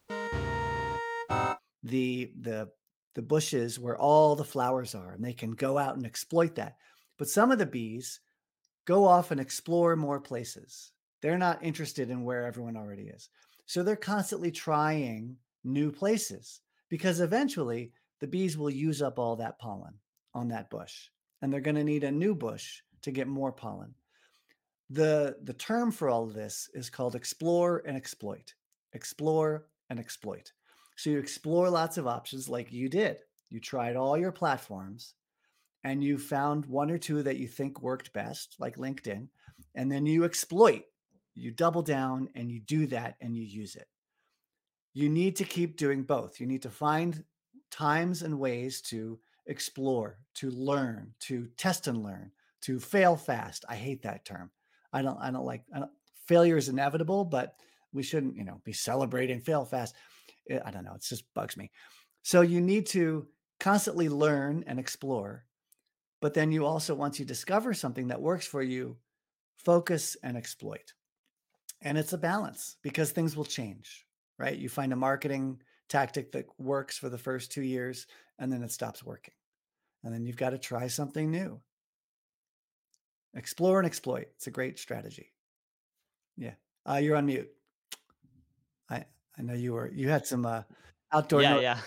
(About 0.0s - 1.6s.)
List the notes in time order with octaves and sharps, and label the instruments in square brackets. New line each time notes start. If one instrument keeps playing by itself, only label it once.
[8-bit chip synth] G#3 [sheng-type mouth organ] A#4 A#5
[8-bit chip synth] D2 G2 C3
[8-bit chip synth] F2 G#2 B2 [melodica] G3 C4 D#4 [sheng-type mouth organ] F#5 E6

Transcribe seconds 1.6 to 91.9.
the the the bushes where all the flowers are, and they can go out and exploit that. But some of the bees go off and explore more places. They're not interested in where everyone already is. So they're constantly trying new places because eventually the bees will use up all that pollen on that bush and they're going to need a new bush to get more pollen. The, the term for all of this is called explore and exploit. Explore and exploit. So you explore lots of options like you did. You tried all your platforms and you found one or two that you think worked best, like LinkedIn, and then you exploit, you double down and you do that and you use it. You need to keep doing both. You need to find times and ways to explore, to learn, to test and learn, to fail fast. I hate that term. I don't I don't like I don't, failure is inevitable, but we shouldn't, you know, be celebrating fail fast. Eh, I don't know. It just bugs me. So you need to constantly learn and explore. But then you also, once you discover something that works for you, focus and exploit. And it's a balance because things will change, right? You find a marketing tactic that works for the first two years and then it stops working. And then you've got to try something new. Explore and exploit. It's a great strategy. Yeah. Uh, you're on mute. I, I know you were you had some uh, outdoor. Yeah, yeah.